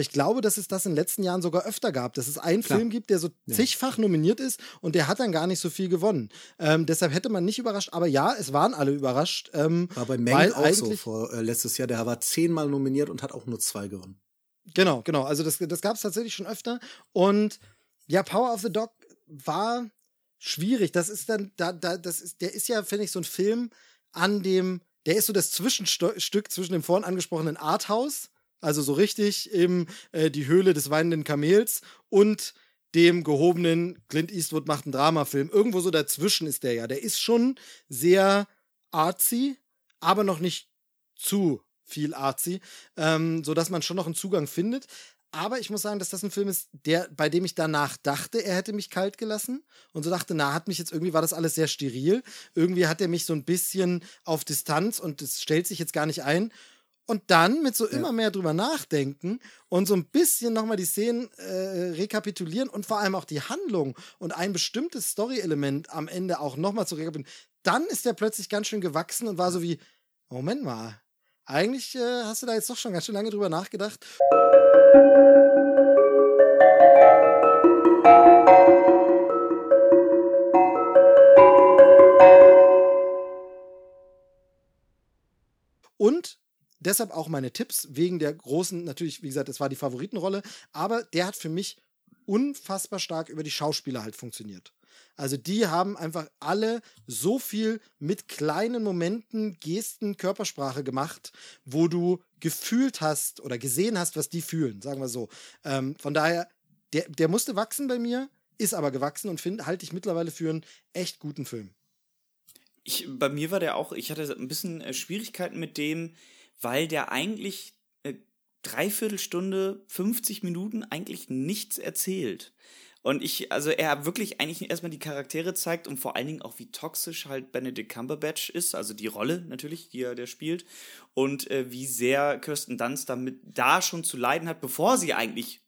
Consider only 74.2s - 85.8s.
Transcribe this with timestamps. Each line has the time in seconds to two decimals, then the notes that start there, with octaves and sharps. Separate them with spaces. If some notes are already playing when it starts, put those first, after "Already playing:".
Already playing: C#5 F5
74.32 A#4
74.53 C#5
74.74 C#5
74.94 C#4
75.15 C#5
75.35 C#4
75.57 C#4
75.77 C#5
75.97 G#4
76.19 G#4
76.39 C#5 D#5
76.60 C#5 D#5 F#5
76.80 C#5 F5
76.96 G#5
77.01 A#4 D#5 F#5
77.23 A#4
77.43 A#4
77.64 F4
77.85 F4
78.05 A#4 F5 G#5
78.26 F4
78.47 C#5 F#5 A#5
78.67 F4
78.88 F4
79.09 F4
79.30 A#4
79.50 F4
79.71 C#5
79.92 F4
80.12 F4
80.33 C#5
80.54 F4 F#5 A#5
80.75 A#4
80.95 C#5
81.17 C#5
81.37 F#4 G#5 B5
81.58 F#4
81.78 C#5
81.99 F#4
82.20 C#5 F#5 A#5
82.41 F#4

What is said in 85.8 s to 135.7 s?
Und deshalb auch meine Tipps, wegen der großen, natürlich, wie gesagt, es war die Favoritenrolle, aber der hat für mich unfassbar stark über die Schauspieler halt funktioniert. Also die haben einfach alle so viel mit kleinen Momenten, Gesten, Körpersprache gemacht, wo du gefühlt hast oder gesehen hast, was die fühlen, sagen wir so. Ähm, von daher, der, der musste wachsen bei mir, ist aber gewachsen und halte ich mittlerweile für einen echt guten Film. Ich, bei mir war der auch, ich hatte ein bisschen äh, Schwierigkeiten mit dem, weil der eigentlich äh, dreiviertel Stunde, 50 Minuten eigentlich nichts erzählt. Und ich, also er wirklich eigentlich erstmal die Charaktere zeigt und vor allen Dingen auch, wie toxisch halt Benedict Cumberbatch ist, also die Rolle natürlich, die er der spielt, und äh, wie sehr Kirsten Dunst damit da schon zu leiden hat, bevor sie eigentlich